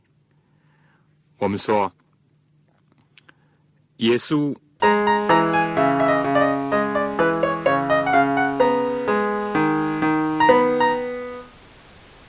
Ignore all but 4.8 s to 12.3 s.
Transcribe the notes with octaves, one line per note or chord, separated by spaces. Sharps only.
G#3 A#5
A#5
E3 A#5
G#5
C#3 E5
E5
D#5
C#3
D5
D#5
G#3 D#5
D5
E3 B4
C#5
C#3 C#5
D#5
F#5
C#3 F5
F#5
B3 A#5
G#3
D#3
D#3
A#5
B3 B5
A#5